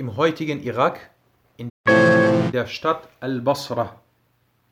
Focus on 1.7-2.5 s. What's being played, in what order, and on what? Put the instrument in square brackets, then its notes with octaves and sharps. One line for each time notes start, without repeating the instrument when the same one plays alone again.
[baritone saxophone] A2 [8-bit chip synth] C3 E3 F3 [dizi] C5 [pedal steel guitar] C#5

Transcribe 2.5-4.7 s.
der Stadt Al-Basra.